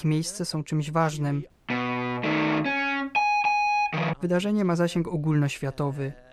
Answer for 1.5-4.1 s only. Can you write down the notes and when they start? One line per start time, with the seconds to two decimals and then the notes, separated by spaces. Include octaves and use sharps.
1.70 B2
2.24 D#3 A3
2.66 C#4
3.16 G#5
3.45 G#5
3.94 D#3 F3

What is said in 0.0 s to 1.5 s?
miejsce są czymś ważnym.